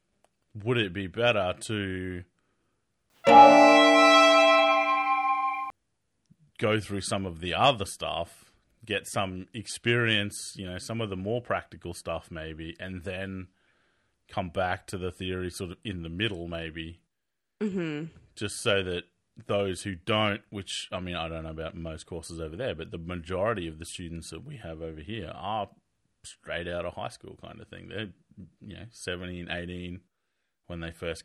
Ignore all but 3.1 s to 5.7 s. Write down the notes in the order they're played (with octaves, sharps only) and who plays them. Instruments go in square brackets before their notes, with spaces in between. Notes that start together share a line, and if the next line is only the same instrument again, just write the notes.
[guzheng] A#3 D4 [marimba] C#5 F5 G#5 [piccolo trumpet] E5 [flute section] G5 C6